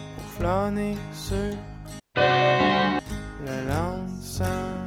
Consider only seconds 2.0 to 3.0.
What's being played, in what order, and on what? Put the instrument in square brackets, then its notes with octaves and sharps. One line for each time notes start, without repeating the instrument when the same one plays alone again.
[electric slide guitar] C3 G#3 [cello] F#4 [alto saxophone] C5 [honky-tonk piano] D5
[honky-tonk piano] D2 [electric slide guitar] G3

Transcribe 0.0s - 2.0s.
pour flâner sur